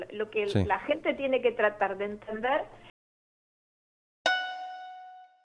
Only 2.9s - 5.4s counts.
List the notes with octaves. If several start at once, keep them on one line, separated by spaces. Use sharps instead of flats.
F#5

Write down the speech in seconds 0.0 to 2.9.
Lo que la gente tiene que tratar de entender